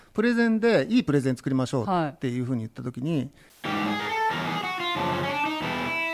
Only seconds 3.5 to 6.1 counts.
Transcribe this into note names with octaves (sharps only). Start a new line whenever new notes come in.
G#2 E3 G3 G4
G#4
A#4
A4
E2 C#3 E3 G3 A#4
G#4
F#4
F4
F#2 C#3 F3 D4
C#4
C#4
D4
D#4
E2 B2 G3 E4